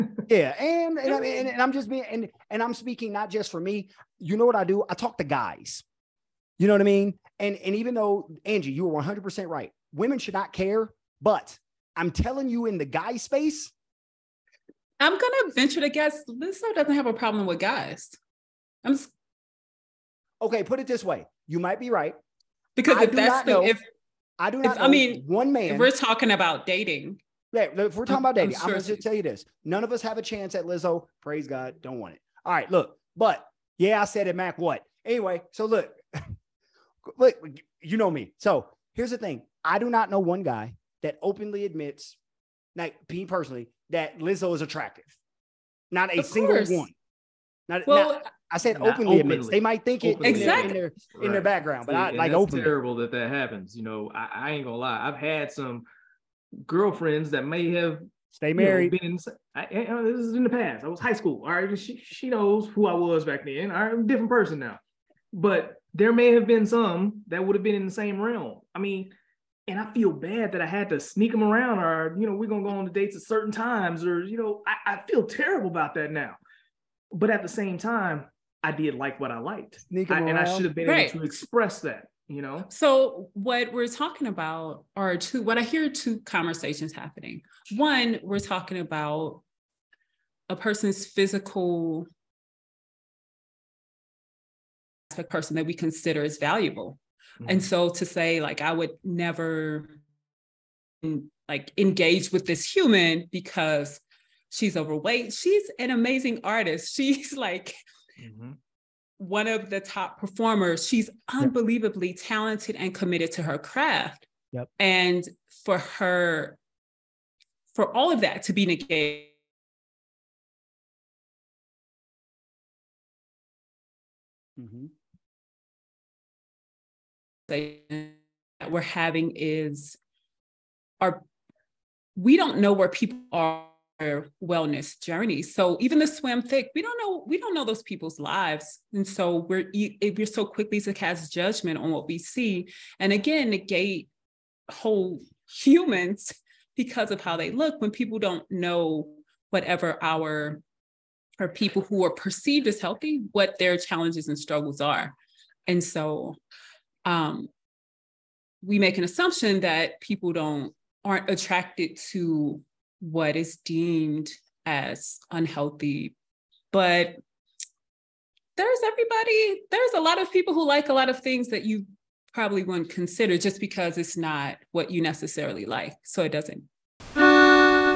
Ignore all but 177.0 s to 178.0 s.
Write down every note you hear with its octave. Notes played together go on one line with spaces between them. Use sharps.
D4 F#4